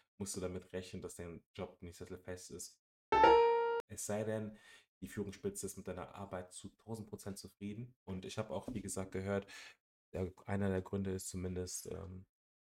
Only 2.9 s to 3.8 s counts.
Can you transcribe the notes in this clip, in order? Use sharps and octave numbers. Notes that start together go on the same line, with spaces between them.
A4
A#4